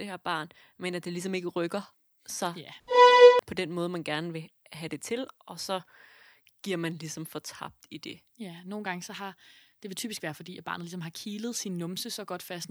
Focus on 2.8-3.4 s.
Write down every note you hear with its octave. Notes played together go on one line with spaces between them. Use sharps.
B4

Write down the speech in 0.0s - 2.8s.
det her barn, men at det ligesom ikke rykker sig Ja.